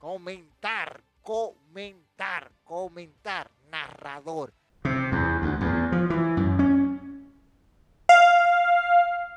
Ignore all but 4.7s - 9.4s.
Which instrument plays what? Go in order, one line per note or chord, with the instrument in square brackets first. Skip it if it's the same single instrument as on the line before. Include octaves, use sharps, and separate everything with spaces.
[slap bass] C3
E2
D2
E2
F3
E3
F#2
C#4
[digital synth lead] F5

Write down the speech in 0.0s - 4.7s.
Comentar, comentar, comentar, narrador,